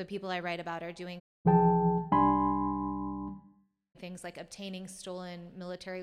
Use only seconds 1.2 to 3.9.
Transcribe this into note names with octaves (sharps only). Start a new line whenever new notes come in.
C2 E3 F3 G#4 G5 A5
C2 G3 D4 G#5 B5 C6